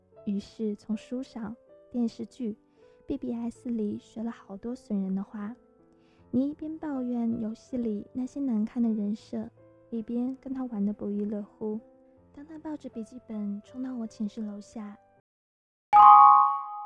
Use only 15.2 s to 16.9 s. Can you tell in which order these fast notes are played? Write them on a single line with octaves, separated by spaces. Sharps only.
G#5 D#6 C6 C#6